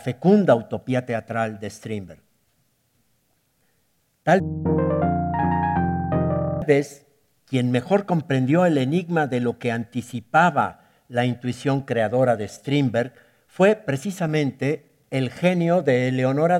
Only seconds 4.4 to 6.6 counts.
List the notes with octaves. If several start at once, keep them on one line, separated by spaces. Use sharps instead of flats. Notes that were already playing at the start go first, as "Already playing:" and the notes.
Already playing: F2 D#3
F2 D#3 A#4
C5
D5
F2 D3 F5
A#5
F2 D3 G#5
A#5
G#5
F2 C3 D#3 G5
F2 C3 D#3 D#5
D5